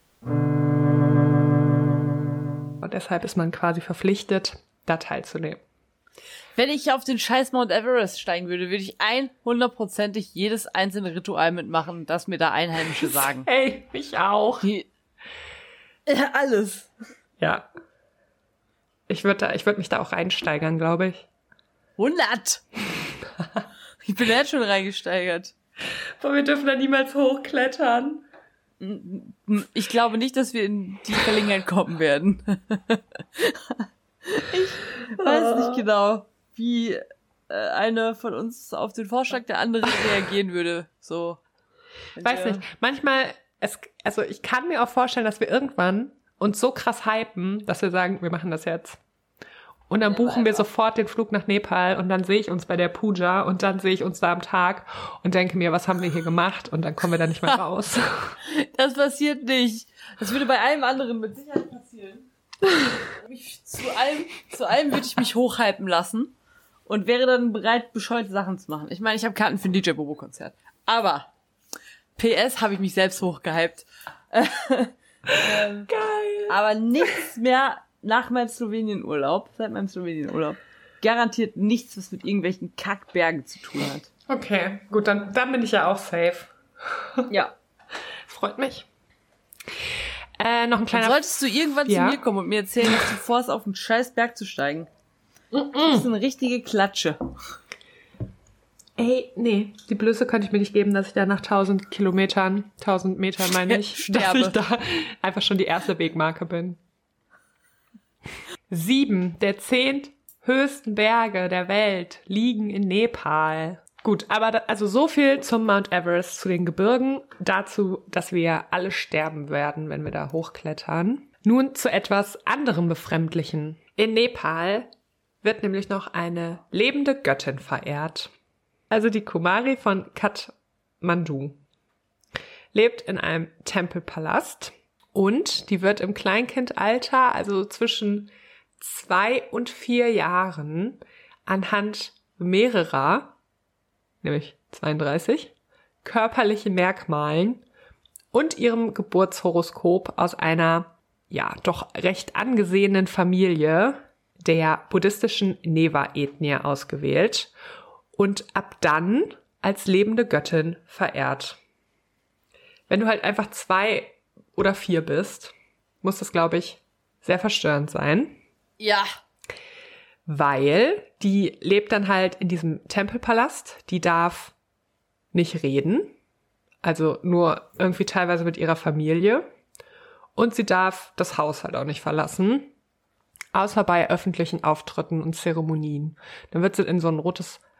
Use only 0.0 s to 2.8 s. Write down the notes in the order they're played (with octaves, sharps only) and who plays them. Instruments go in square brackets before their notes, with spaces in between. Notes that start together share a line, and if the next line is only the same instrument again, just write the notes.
[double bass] B2 D3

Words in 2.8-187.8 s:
Und deshalb ist man quasi verpflichtet, da teilzunehmen. Wenn ich auf den scheiß Mount Everest steigen würde, würde ich 100%ig jedes einzelne Ritual mitmachen, das mir da Einheimische sagen. Hey, mich auch. Die, ja, alles. Ja. Ich würde ich würd mich da auch reinsteigern, glaube ich. 100! ich bin jetzt schon reingesteigert. Aber wir dürfen da niemals hochklettern. Ich glaube nicht, dass wir in die Verlegenheit kommen werden. ich weiß nicht genau, wie äh, eine von uns auf den Vorschlag der anderen reagieren würde. So. Weiß nicht. Manchmal, es, also ich kann mir auch vorstellen, dass wir irgendwann uns so krass hypen, dass wir sagen, wir machen das jetzt. Und dann buchen wir sofort den Flug nach Nepal und dann sehe ich uns bei der Puja und dann sehe ich uns da am Tag und denke mir, was haben wir hier gemacht? Und dann kommen wir da nicht mehr raus. Das passiert nicht. Das würde bei allem anderen mit Sicherheit passieren. Zu allem, zu allem würde ich mich hochhypen lassen und wäre dann bereit, bescheuerte Sachen zu machen. Ich meine, ich habe Karten für ein DJ Bobo Konzert. Aber PS habe ich mich selbst hochgehypt. ähm, Geil. Aber nichts mehr nach meinem Slowenien-Urlaub, seit meinem Slowenien-Urlaub, garantiert nichts, was mit irgendwelchen Kackbergen zu tun hat. Okay, gut, dann, dann bin ich ja auch safe. Ja. Freut mich. Äh, noch ein kleiner. Dann solltest du irgendwann Ja. zu mir kommen und mir erzählen, dass du vorhast, auf den scheiß Berg zu steigen. Das ist eine richtige Klatsche. Ey, nee, die Blöße könnte ich mir nicht geben, dass ich da nach 1000 Kilometern, 1000 Metern meine ich, Sterbe. dass ich da einfach schon die erste Wegmarke bin. Sieben der zehn höchsten Berge der Welt liegen in Nepal. Gut, aber da, also so viel zum Mount Everest, zu den Gebirgen, dazu, dass wir alle sterben werden, wenn wir da hochklettern. Nun zu etwas anderem Befremdlichen. In Nepal wird nämlich noch eine lebende Göttin verehrt. Also die Kumari von Kathmandu lebt in einem Tempelpalast und die wird im Kleinkindalter, also zwischen zwei und vier Jahren, anhand mehrerer, nämlich 32, körperliche Merkmalen und ihrem Geburtshoroskop aus einer, ja, doch recht angesehenen Familie der buddhistischen Neva-Ethnie ausgewählt und ab dann als lebende Göttin verehrt. Wenn du halt einfach zwei oder vier bist, muss das, glaube ich, sehr verstörend sein, Ja. Weil die lebt dann halt in diesem Tempelpalast, die darf nicht reden, also nur irgendwie teilweise mit ihrer Familie und sie darf das Haus halt auch nicht verlassen, außer bei öffentlichen Auftritten und Zeremonien. Dann wird sie in so ein rotes